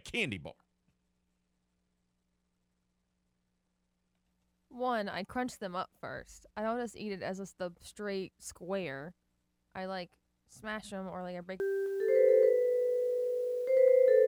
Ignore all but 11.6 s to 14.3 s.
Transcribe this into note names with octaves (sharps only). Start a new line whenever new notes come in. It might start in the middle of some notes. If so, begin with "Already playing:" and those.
Already playing: G4
G4
A4
C5
B4
A4
B4
C5
B4
C5
A4